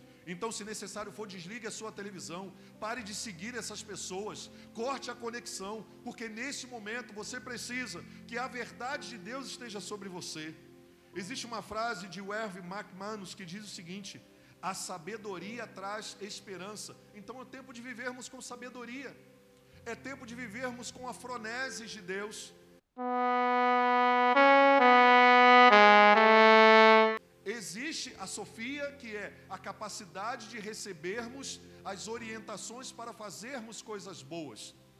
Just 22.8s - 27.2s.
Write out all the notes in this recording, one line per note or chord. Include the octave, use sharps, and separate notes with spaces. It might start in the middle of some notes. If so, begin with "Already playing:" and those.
B3
C#4
B3
G#3
A3